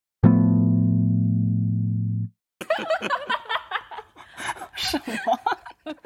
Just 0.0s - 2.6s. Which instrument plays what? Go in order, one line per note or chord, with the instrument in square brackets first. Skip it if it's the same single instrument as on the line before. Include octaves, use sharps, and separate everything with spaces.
[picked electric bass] A2 F3 A3 B3